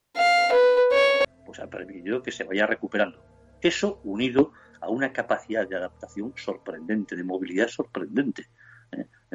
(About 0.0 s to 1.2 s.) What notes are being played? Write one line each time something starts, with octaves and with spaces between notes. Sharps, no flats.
F5
B4
C#5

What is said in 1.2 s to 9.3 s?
pues ha permitido que se vaya recuperando. Eso unido a una capacidad de adaptación sorprendente, de movilidad sorprendente.